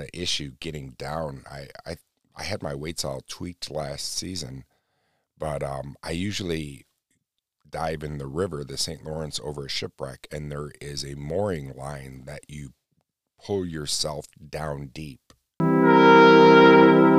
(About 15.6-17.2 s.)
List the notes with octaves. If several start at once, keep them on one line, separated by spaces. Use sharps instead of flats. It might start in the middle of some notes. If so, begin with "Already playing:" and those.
Already playing: E3 G3 C4 E4
A#4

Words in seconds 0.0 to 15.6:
an issue getting down. I I I had my weights all tweaked last season, but um, I usually dive in the river, the St. Lawrence, over a shipwreck, and there is a mooring line that you pull yourself down deep